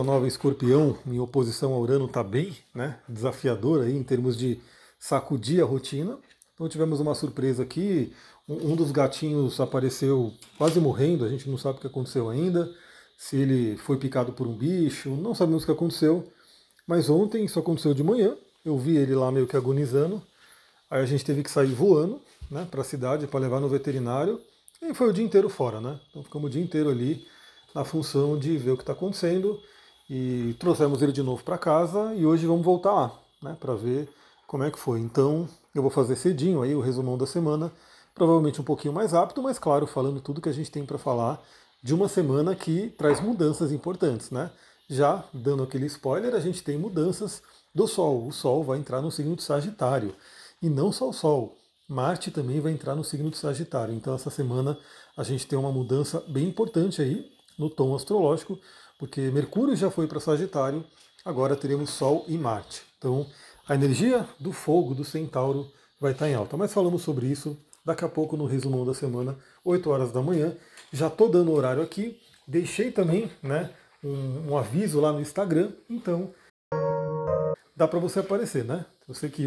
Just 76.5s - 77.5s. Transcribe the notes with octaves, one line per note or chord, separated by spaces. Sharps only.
D#3 A#4 C#5
D#3
D#3
F2 C5 D#5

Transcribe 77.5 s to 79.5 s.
dá para você aparecer, né? Você que